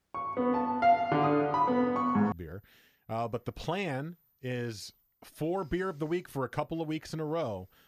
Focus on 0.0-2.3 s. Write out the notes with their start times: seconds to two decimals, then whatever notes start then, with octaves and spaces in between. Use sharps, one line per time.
0.14 C#6
0.37 B3
0.54 A5
0.82 F5
1.12 D3
1.23 D#6
1.54 B5
1.67 B3
1.96 C#6
2.15 G#2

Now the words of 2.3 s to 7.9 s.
beer. Uh, but the plan is for beer of the week for a couple of weeks in a row.